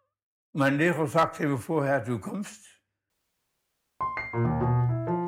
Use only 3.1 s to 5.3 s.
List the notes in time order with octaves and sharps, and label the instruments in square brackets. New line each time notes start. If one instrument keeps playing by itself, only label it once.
[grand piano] C6
C7
A#2
D#2
B2
E4
F3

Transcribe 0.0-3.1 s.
mein Lehrer sagte mir vorher, du kommst.